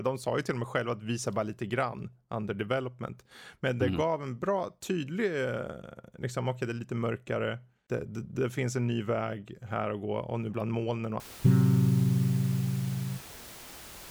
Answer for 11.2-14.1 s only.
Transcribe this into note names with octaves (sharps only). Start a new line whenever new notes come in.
A2 C3 F#3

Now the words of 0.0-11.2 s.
De sa ju till och med själva att visa bara lite grann under development. Men det mm. gav en bra tydlig, eh, liksom okej okay, det är lite mörkare det, det, det, finns en ny väg här att gå och nu bland molnen och